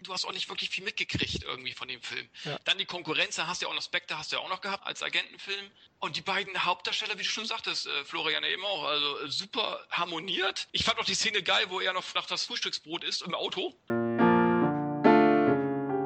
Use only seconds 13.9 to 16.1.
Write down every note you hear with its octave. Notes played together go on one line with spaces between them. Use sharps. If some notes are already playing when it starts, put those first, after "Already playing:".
Already playing: A#2
F3 A#3
D3
A3 D4 F4
C#3
G4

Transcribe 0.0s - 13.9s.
Du hast auch nicht wirklich viel mitgekriegt irgendwie von dem Film. Ja. Dann die Konkurrenz, da hast du ja auch noch Spectre, hast du ja auch noch gehabt als Agentenfilm. Und die beiden Hauptdarsteller, wie du schon sagtest, äh, Florian eben auch, also äh, super harmoniert. Ich fand auch die Szene geil, wo er noch nach das Frühstücksbrot isst im Auto